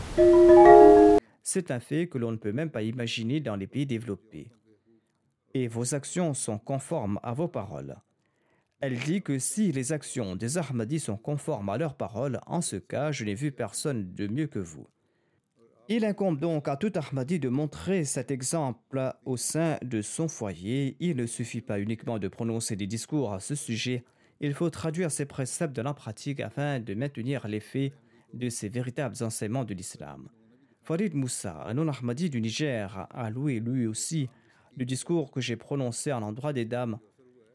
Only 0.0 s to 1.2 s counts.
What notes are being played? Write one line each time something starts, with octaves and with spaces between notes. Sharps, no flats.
F4 D#5
F4
F4 D#5
G#5
G#4 F5
D#4
D#4